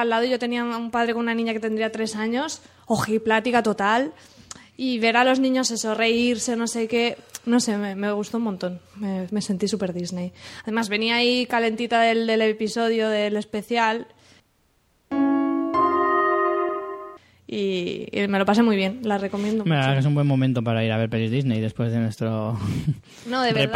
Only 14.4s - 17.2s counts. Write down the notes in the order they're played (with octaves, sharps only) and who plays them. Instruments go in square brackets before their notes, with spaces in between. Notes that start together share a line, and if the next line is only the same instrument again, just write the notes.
[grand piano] C#4 [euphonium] E4
[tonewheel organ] F4 [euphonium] G4 [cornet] D#5 [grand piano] C6